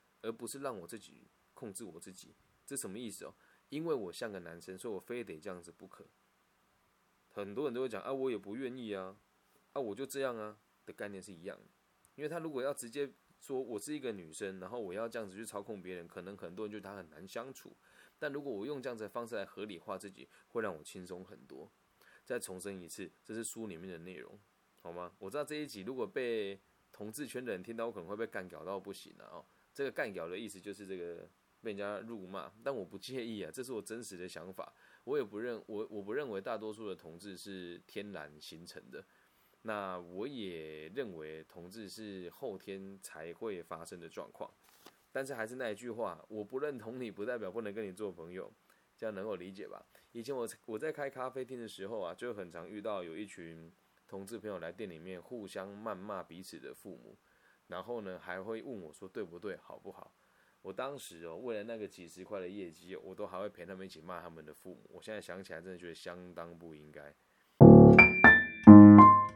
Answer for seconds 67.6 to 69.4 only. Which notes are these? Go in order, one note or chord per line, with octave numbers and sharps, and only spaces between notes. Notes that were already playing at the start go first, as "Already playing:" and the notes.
D1
D7
A6
G#2
C6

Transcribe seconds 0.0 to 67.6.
而不是让我自己控制我自己。这什么意思哦？因为我像个男生，所以我非得这样子不可。很多人都会讲啊，我也不愿意啊，啊，我就这样啊的概念是一样的。因为他如果要直接说我是一个女生，然后我要这样子去操控别人，可能很多人觉得他很难相处。但如果我用这样子的方式来合理化自己，会让我轻松很多。”再重申一次，这是书里面的内容，好吗？我知道这一集如果被同志圈的人听到，我可能会被干搞到不行了哦。这个干掉的意思就是这个被人家辱骂，但我不介意啊，这是我真实的想法。我也不认我我不认为大多数的同志是天然形成的，那我也认为同志是后天才会发生的状况。但是还是那一句话，我不认同你，不代表不能跟你做朋友。这样能够理解吧？以前我我在开咖啡厅的时候啊，就很常遇到有一群同志朋友来店里面互相谩骂彼此的父母，然后呢还会问我说对不对、好不好？我当时哦为了那个几十块的业绩，我都还会陪他们一起骂他们的父母。我现在想起来，真的觉得相当不应该。